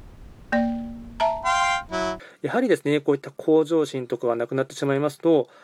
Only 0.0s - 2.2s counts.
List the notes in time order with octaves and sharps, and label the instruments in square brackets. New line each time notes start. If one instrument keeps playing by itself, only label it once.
[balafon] A#3 D5
E5 A5 A#5
[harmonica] F5 G5 C6
F#3 E4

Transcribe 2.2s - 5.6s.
やはりですね、こういった向上心とかがなくなってしまいますと、